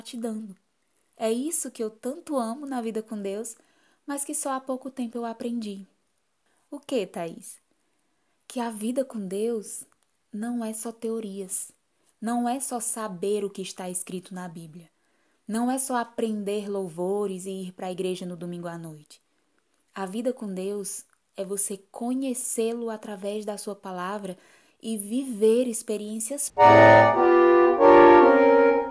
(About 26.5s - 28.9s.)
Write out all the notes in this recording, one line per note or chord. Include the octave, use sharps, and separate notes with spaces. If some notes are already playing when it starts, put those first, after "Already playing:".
A2 C3 G#4 D5 F#5 A#5
B3 F4 G4
D4 F4 G4 A#4 C#5
C4 C#4 A#4